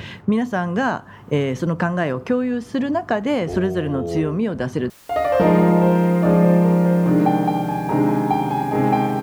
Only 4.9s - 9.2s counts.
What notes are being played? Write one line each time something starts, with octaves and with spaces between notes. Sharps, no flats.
F5
D#5
D5
C5
F3 G#3 D#4 A#4
C5
F3 G#3 D#4 D5
C5
A#4
C5
C3 D#3 G#3 D4 D5
G5
G5
G#5
C3 D#3 G#3 D4 A#5
G#5
G5
G#5
C3 D#3 G#3 G#5
G5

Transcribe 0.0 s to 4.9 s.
皆さんが、えー、その考えを共有する中でそれぞれの強みを出せる。